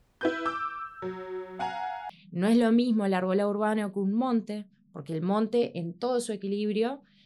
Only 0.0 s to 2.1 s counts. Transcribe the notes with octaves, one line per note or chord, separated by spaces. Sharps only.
E4 B4 G6
D6 E6 G6
F#3
F5 F#5 G#5 A#5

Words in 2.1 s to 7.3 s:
no es lo mismo el árbol urbano que un monte, porque el monte en todo su equilibrio